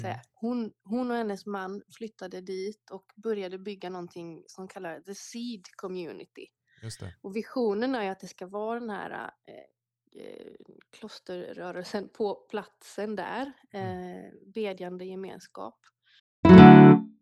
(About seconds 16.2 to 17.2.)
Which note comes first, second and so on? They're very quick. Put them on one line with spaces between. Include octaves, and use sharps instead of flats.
E4 F#3 A3 D3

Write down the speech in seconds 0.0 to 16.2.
säga. Hon, hon och hennes man flyttade dit och började bygga någonting som kallas The Seed Community. Just det. Och visionen är att det ska vara den här eh, eh, klosterrörelsen på platsen där, eh, bedjande gemenskap.